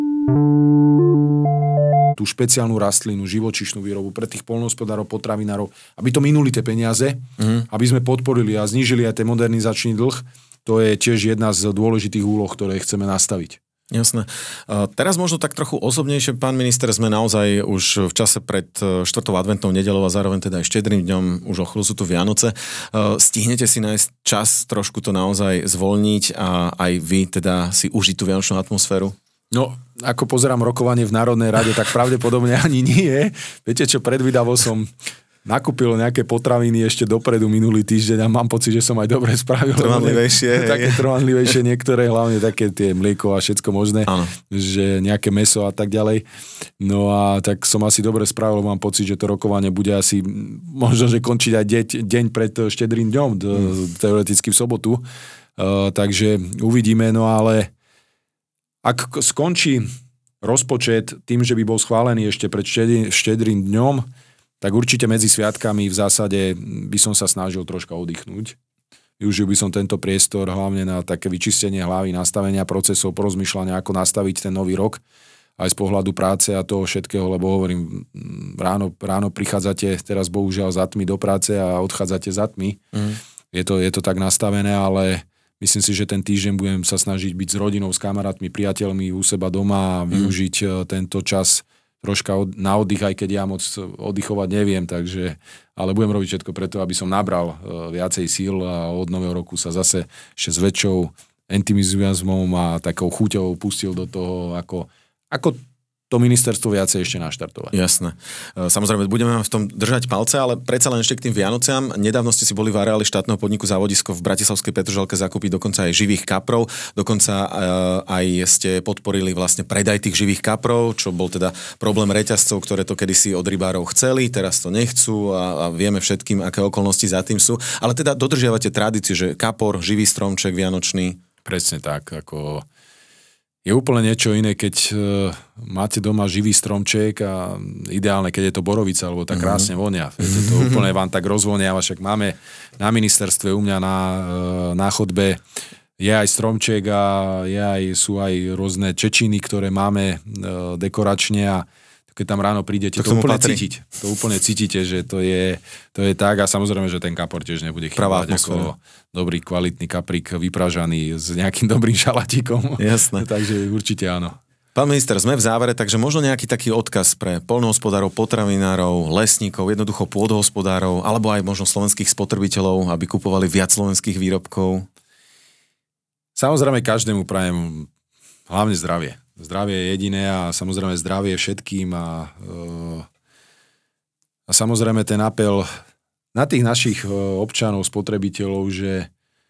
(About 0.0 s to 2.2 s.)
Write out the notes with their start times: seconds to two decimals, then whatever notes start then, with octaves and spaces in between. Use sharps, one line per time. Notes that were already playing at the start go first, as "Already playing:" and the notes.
Already playing: D4
0.28 C3
0.35 D3
0.99 F4
1.14 D4
1.29 D4
1.45 F5
1.61 F5
1.77 D5
1.93 F5